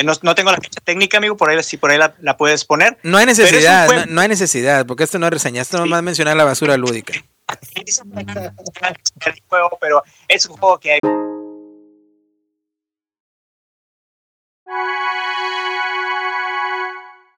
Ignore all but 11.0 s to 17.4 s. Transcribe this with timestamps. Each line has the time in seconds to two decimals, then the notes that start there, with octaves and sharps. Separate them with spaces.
11.03 D#4 G#4 C5 A5 A#5
14.66 F#4 G#5 B5 C#6 F#6 C#7